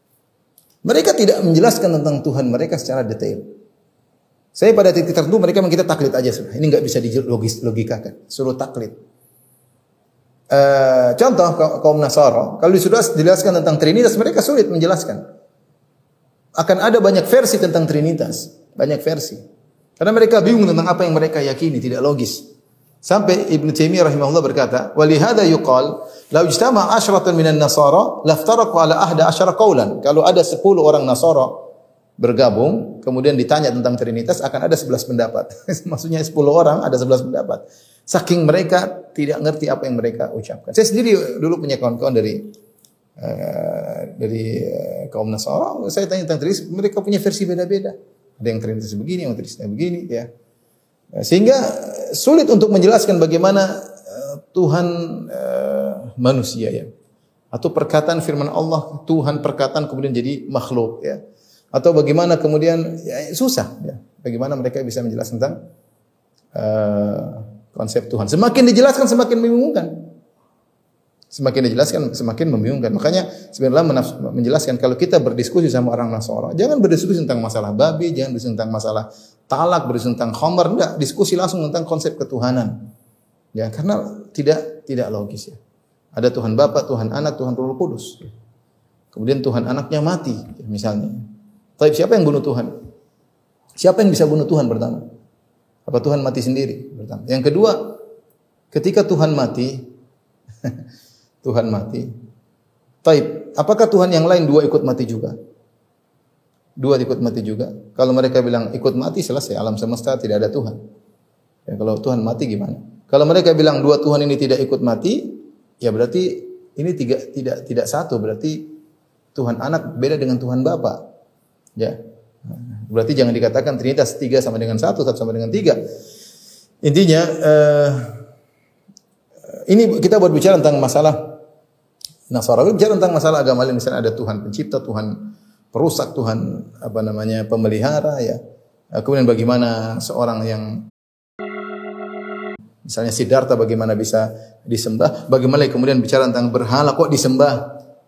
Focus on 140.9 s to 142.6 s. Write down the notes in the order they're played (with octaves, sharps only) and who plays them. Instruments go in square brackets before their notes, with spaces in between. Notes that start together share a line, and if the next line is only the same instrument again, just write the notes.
[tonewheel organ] G#3 F#4 E5 F5